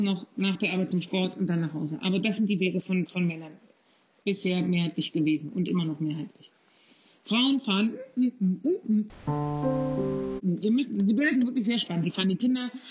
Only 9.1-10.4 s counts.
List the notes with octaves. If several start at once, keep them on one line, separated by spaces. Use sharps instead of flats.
D3
C4
G3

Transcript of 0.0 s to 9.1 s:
noch nach der Arbeit zum Sport und dann nach Hause. Aber das sind die Wege von, von Männern. Bisher mehrheitlich gewesen und immer noch mehrheitlich. Frauen fahren, mm, mm, mm,